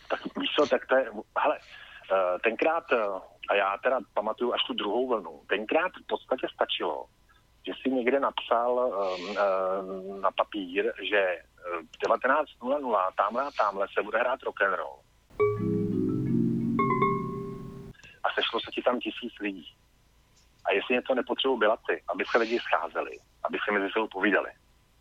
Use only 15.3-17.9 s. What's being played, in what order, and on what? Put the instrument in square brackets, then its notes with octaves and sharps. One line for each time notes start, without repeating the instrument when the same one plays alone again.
[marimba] A2 [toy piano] G#4
[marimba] F3 G#3 C4 E4
G3
C4 D#4 F#4
C3
F3 A#3 D4 F4
F#3
A#3 C#4
[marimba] C#3 [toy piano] G4
[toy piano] F#4
[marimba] F3 G#3
[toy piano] G4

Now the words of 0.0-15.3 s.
Tak víš co, tak to je, hele, eh, tenkrát, eh, a já teda pamatuju až tu druhou vlnu, tenkrát v podstatě stačilo, že si někde napsal um, uh, na papír, že eh, v 19.00 tamhle a tamhle se bude hrát rock and roll